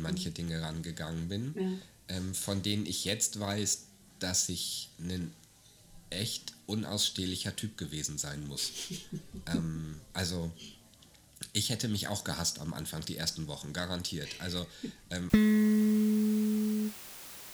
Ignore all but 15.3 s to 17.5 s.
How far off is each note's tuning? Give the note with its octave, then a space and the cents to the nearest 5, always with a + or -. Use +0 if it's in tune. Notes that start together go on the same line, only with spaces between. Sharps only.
G#3 +45